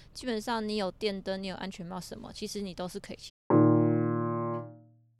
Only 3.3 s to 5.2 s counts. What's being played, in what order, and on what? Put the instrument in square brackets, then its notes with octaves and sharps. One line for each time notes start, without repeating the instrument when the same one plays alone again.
[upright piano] A#2 D#3